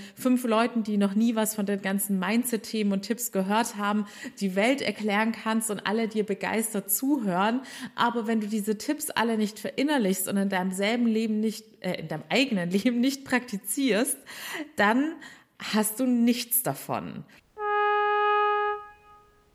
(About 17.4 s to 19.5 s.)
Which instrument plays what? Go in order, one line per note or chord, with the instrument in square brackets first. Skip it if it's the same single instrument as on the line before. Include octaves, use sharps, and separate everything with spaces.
[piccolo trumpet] G#4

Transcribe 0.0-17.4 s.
fünf Leuten, die noch nie was von den ganzen Mindset-Themen und Tipps gehört haben, die Welt erklären kannst und alle dir begeistert zuhören. Aber wenn du diese Tipps alle nicht verinnerlichst und in deinem selben Leben nicht, äh, in deinem eigenen Leben nicht praktizierst, dann hast du nichts davon.